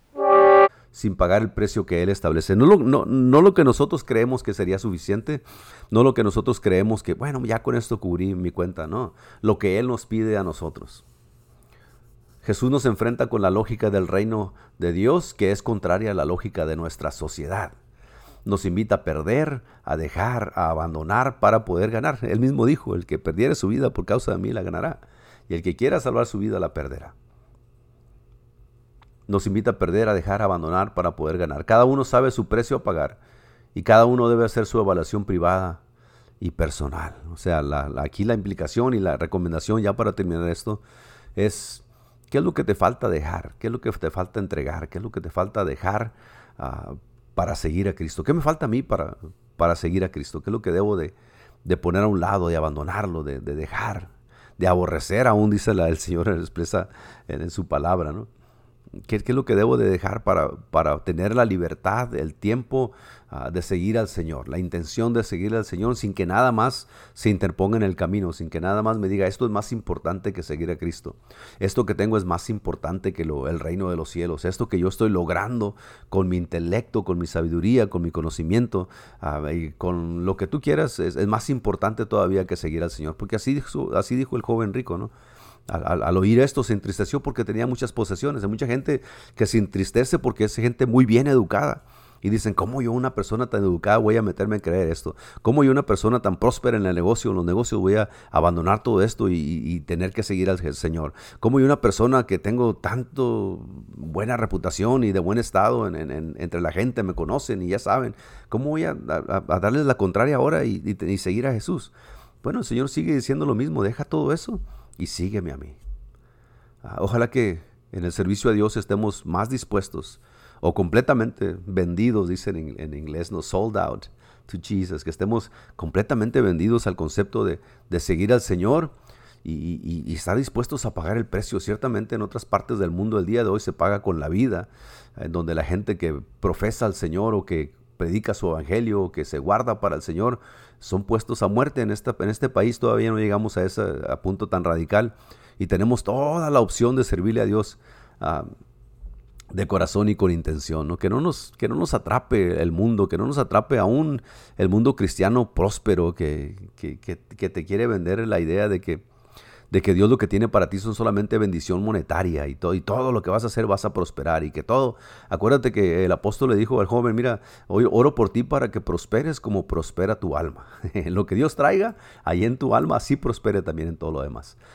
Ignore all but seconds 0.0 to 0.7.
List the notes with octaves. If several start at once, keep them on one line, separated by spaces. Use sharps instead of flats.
C#4 G4 D5